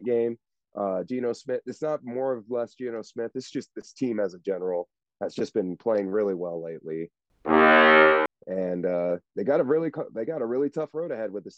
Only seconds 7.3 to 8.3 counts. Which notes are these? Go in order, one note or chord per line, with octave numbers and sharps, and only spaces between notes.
D#2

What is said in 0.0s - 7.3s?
game uh, Geno Smith. It's not more or less Geno Smith. It's just this team as a general has just been playing really well lately,